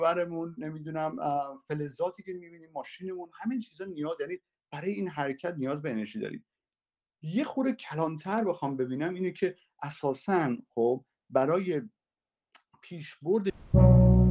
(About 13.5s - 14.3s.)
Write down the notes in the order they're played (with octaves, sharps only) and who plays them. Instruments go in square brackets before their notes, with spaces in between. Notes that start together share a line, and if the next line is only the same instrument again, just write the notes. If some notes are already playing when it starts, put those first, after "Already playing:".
[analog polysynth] C2 B2 F#3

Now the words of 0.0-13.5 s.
و برمون نمی‌دونم فلزاتی که می‌بینیم ماشینمون همین چیزا نیاز یعنی برای این حرکت نیاز به انرژی داریم. یه خورده کلانتر بخوام ببینم اینه که اساسا خب برای پیشبرد